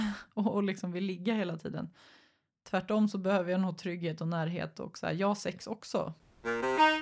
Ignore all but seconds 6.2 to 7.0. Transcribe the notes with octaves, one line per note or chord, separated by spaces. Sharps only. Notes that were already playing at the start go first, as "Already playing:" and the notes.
A#2
C3
D#4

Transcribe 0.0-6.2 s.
och, och liksom vill ligga hela tiden. Tvärtom så behöver jag nog trygghet och närhet. Och så här, jag har sex också.